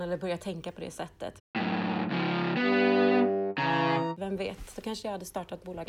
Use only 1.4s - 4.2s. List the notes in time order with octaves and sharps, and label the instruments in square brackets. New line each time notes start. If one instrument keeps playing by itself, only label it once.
[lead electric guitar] F#2 A2
C#2 F3
[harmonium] G2 [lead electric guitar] B3
[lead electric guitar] C#3 [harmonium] E3 A#5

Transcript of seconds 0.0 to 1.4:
eller började tänka på det sättet,